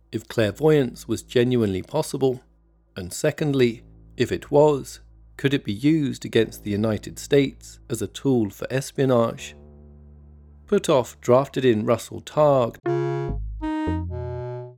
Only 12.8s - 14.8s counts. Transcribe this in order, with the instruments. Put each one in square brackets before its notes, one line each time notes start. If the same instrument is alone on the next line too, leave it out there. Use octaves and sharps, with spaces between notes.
[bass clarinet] C#3 [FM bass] F4
[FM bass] G#1
[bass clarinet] D#4
[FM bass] F2
[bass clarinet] B2